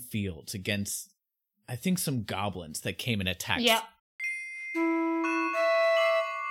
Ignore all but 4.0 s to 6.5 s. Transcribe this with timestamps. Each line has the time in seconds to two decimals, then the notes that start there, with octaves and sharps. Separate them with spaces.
4.20 C7 D#7
4.75 E4
5.24 C#6 F#6 E7
5.53 E5 C#6
5.97 D6 C7 F#7